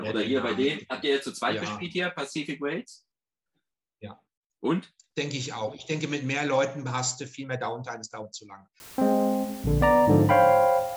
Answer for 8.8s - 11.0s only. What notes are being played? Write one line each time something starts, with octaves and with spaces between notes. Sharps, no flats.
G#3 C4
A#1 D3
B3 D5 A#5
G#2 D3 F3
C5 C#5 F5 G5 B5